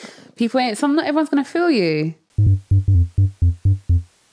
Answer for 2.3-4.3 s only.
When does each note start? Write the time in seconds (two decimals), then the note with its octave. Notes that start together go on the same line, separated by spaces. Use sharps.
2.38 G#2
2.47 G2
2.71 G2
2.88 G2
2.95 F2
3.18 G2
3.42 F2
3.65 G2
3.89 F2